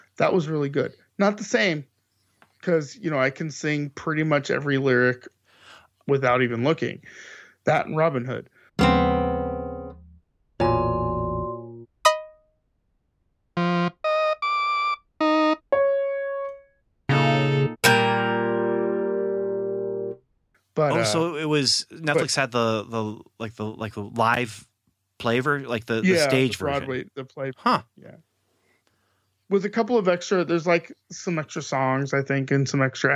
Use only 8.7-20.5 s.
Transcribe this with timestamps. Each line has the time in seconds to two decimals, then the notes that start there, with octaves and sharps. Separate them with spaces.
8.79 D#2 C#3 F3 G#3 B3 C4
10.60 A1 E2 A#2 F#4 C#5 D5 G#5 C6
12.05 D#5 B5 D#6
13.57 F3
14.04 D#5
14.42 D6
15.21 D#4
15.72 C#5
17.09 A#2 C#3 D#4 A4
17.84 A#2 G3 A#4